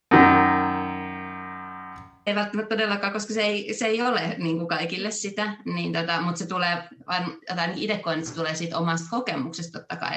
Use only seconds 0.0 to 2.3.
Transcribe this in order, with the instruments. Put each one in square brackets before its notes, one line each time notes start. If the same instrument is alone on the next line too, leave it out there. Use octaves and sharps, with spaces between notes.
[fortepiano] F#2 D#3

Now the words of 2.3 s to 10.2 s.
ei välttämättä todellakaan, koska se ei, se ei ole niin kuin kaikille sitä, niin tota, mutta se tulee, tai itse koen, että se tulee siitä omasta kokemuksesta totta kai,